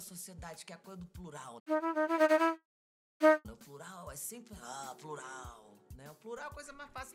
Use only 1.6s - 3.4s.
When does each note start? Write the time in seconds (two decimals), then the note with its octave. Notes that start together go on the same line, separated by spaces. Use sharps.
1.68 D#4
1.81 E4
1.95 D#4
2.08 E4
2.19 D#4
2.29 D#4
2.39 E4
3.21 D#4